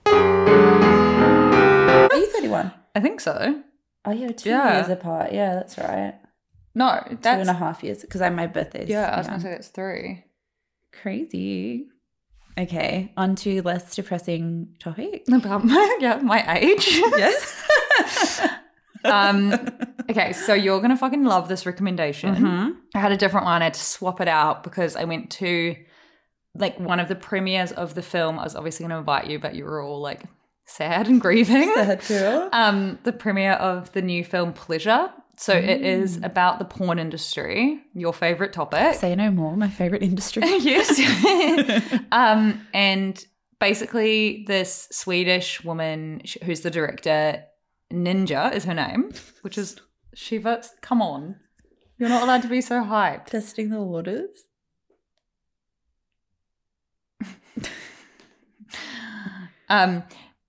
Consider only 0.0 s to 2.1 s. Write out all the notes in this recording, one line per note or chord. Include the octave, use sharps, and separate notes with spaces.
G#4
F#2 G4
D3 F#3 G#3 G#4
E2 G#3 G#4
B2 G#3 C4 D#4
C#2 G4
C3 F3 G4